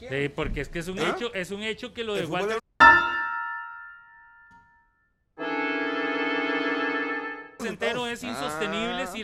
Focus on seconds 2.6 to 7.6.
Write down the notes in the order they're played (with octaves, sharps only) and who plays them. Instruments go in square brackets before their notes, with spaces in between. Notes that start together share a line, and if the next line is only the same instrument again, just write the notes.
[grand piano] A#5 E6 F6 A6
[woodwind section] D#3 E3 C#4 D4 G#4 A4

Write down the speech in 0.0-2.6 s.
quieren? Sí, porque es que es un ¿Ah? hecho, es un hecho que lo de Walter